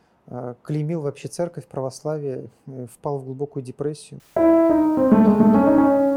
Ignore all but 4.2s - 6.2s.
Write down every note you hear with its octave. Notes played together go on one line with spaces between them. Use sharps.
E4
D#4
C4
A3
G#3
A3
C#4
D#4
C#4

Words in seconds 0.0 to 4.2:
э, клеймил вообще церковь, православие, э, впал в глубокую депрессию.